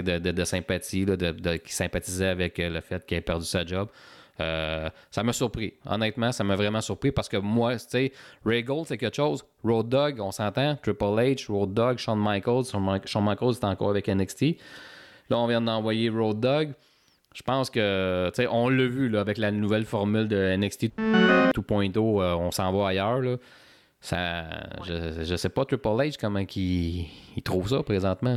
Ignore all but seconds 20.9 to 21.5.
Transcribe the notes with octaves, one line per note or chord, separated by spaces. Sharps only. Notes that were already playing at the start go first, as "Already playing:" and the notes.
A3
F#3 F#5
C4 D#5